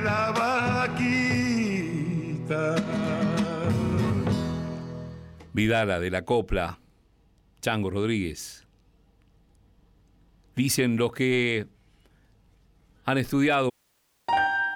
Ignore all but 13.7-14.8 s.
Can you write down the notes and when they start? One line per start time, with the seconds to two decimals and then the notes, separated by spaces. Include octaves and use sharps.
14.28 A#5
14.33 G5
14.37 G6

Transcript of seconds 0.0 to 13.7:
la va a quitar. Vidala de la copla, Chango Rodríguez. Dicen los que han estudiado